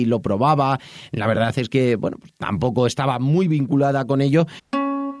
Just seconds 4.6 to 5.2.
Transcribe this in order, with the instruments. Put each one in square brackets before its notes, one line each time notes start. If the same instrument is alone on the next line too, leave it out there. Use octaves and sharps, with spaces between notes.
[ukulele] C#4